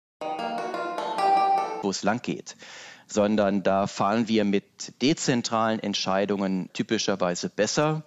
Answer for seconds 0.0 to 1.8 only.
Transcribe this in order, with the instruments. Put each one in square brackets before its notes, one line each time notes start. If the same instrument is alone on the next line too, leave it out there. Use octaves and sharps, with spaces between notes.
[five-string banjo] D#3
A#3
F#4
F4
A3
G4
G4
A4